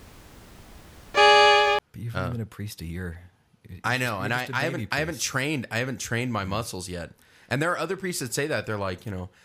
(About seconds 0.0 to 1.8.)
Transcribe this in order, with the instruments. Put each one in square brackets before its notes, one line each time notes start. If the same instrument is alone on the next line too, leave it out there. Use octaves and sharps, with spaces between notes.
[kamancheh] G#4 D5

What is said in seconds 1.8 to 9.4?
but you've only been a priest a year I know, and I, I haven't I haven't trained I haven't trained my muscles yet. And there are other priests that say that they're like, you know,